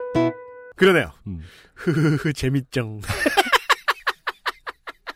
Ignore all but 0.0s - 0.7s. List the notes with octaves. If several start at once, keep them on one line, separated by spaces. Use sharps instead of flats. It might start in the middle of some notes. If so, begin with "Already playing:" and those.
Already playing: B4
B2 B3 E4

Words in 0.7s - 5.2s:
그러네요. 음. 흐흐흐 재밌정.